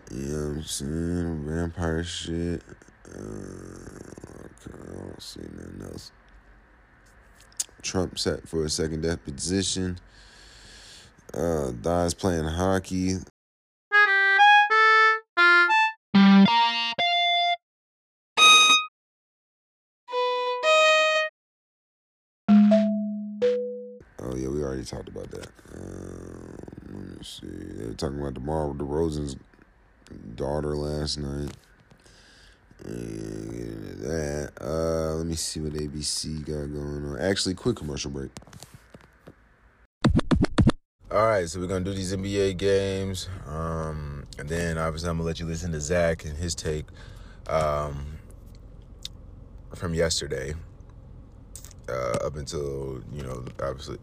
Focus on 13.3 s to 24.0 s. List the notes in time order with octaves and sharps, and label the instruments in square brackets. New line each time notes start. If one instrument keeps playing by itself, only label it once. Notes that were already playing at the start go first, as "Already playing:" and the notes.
[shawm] G#4
G4
G#5
A4
F4
A5
[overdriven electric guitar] G3
F5 A#5
F5
[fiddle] D#6
B4
D#5
[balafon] G#3
E5
B4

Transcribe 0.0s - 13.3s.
You know what I'm saying? Vampire shit. Okay, I don't see nothing else. Trump set for a second deposition. Uh, dies playing hockey.